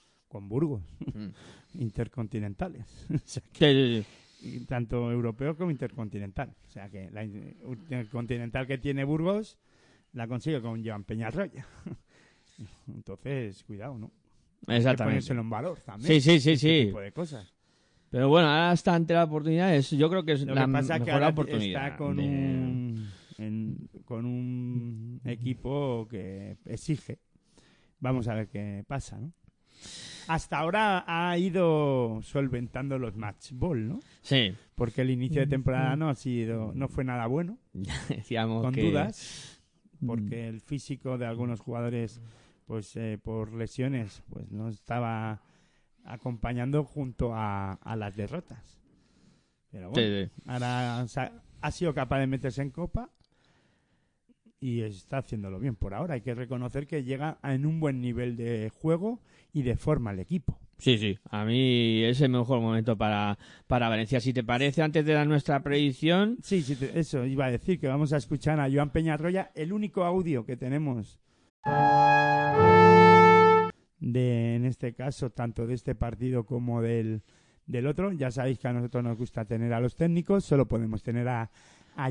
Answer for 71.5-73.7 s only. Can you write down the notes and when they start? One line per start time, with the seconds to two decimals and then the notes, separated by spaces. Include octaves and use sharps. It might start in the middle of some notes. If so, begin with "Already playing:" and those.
71.66 D3 G#5
72.54 G#2 F3 A4